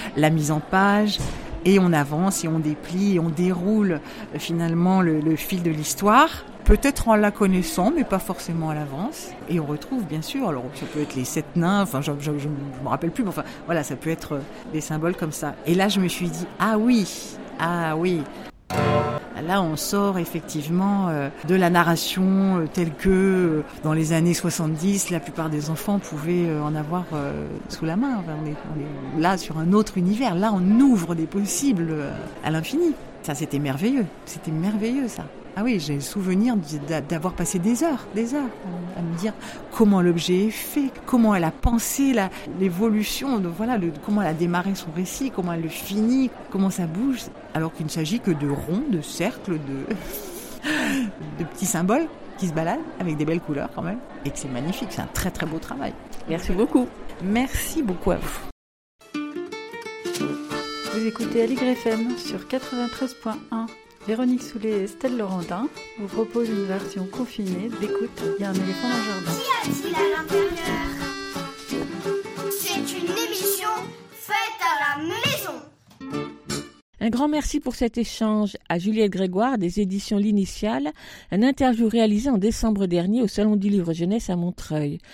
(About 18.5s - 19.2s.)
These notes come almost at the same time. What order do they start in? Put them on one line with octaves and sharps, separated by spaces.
F#2 A#2 D3